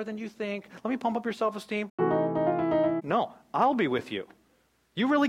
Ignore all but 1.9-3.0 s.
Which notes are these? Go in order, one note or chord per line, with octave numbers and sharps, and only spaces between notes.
C3 E3 A3 F#4
D#4
D#4
F4
E4
D#4
E4